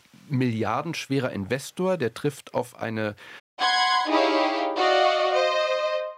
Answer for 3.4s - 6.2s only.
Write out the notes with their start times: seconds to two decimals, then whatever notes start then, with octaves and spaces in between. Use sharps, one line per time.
3.60 F#5 B5 C6 G#6
4.08 D#4 E4 G4 G#4 C#5 F5
4.76 F#4 D5 D#5 F5
5.31 C5 D#5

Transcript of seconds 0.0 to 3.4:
milliardenschwerer Investor, der trifft auf eine